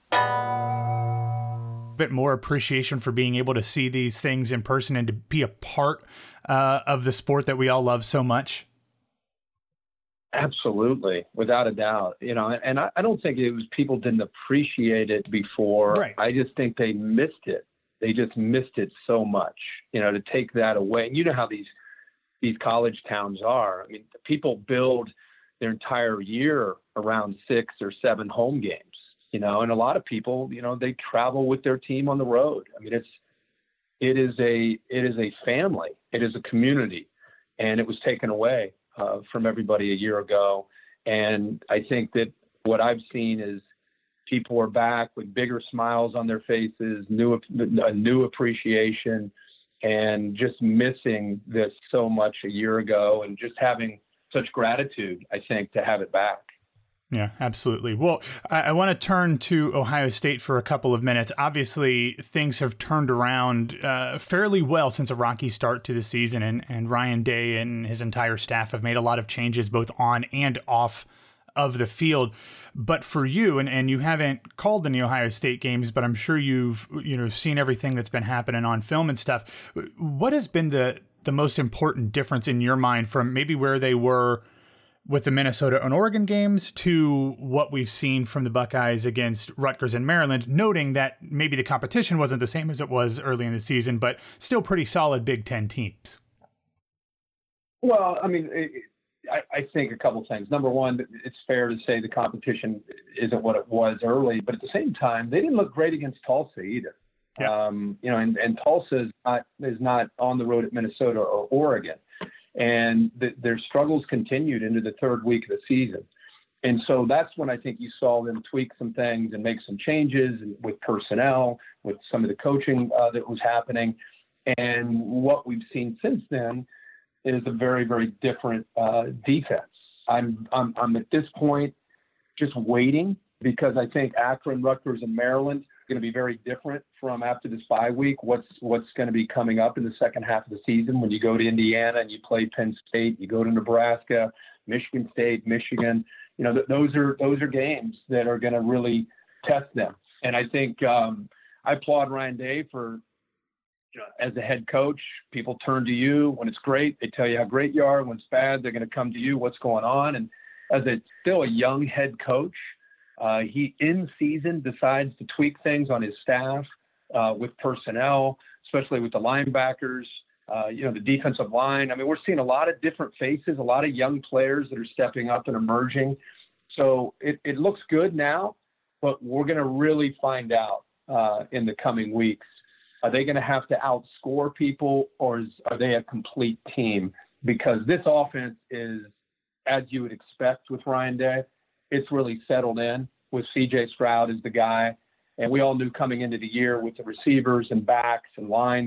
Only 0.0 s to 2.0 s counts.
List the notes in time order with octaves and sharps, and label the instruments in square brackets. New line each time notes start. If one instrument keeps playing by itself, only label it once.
[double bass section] A#2 [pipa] G3 G#3 B3 [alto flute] F#5